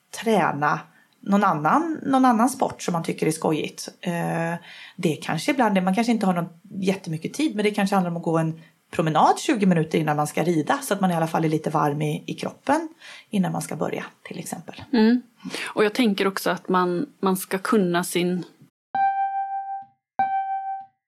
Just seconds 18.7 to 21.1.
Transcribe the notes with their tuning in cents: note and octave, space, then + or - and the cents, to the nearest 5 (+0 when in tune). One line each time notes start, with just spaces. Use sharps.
G5 +0
G5 -15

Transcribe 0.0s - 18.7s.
träna någon annan, någon annan sport som man tycker är skojigt. Eh, det kanske ibland man kanske inte har någon jättemycket tid men det kanske handlar om att gå en promenad 20 minuter innan man ska rida så att man i alla fall är lite varm i, i kroppen innan man ska börja till exempel. Mm. Och jag tänker också att man, man ska kunna sin